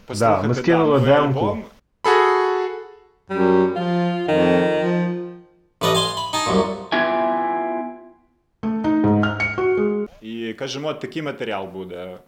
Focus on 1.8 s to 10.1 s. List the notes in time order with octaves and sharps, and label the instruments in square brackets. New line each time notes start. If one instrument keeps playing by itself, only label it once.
[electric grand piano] F#4 G#4 A4 B5
[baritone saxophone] F#2 [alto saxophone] G3
[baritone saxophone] F3 [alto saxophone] F4
[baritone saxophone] F2 [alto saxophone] D#3
[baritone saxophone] F3
[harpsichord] A1 A2 B4 D5 D#5
F5 G#5 C6
B5
D#4 G#5 A5
C2 F#2 A#2
[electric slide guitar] B3 E4 F4 G4 E5 G#5
[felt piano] A3
D#4
G#2
F6
C#7
F#4
G#3